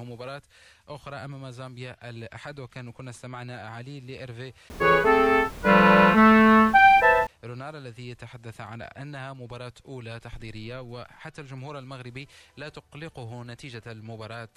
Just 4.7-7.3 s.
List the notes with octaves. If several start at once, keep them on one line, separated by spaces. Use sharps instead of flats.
F2 E3 G#4 B4 C#5
A3 C4 G#4 A4
D3 F3 G3 A3 F4 B4
A3
G5
B4 C5 E5 A5